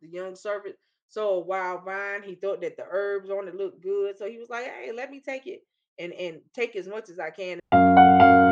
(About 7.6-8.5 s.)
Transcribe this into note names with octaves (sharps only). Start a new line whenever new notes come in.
F#2 F5
F#5
F#2 F5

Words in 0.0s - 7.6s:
The young servant saw a wild vine. He thought that the herbs on it looked good. So he was like, hey, let me take it and, and take as much as I can.